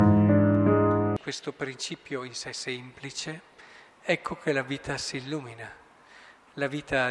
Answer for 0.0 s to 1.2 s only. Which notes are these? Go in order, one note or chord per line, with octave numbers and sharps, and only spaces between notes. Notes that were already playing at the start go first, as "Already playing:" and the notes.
Already playing: G#2 E3
D4
G#3